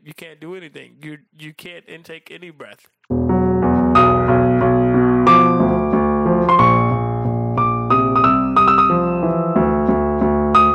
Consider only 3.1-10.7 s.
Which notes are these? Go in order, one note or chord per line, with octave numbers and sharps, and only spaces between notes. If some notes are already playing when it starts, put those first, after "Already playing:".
Already playing: E1 E2
F#3
E2
B1 D#6
B1
B1
B2
F3 D6
D2
D2
F3
C6
A#1 C#6
A#1
A#1
A#1 D6
C3 D#6
D#6
C2 E6
C2 D#6
E6
D#6
F3
E3
D2
D2
D2
D#6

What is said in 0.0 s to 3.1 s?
You can't do anything. You you can't intake any breath.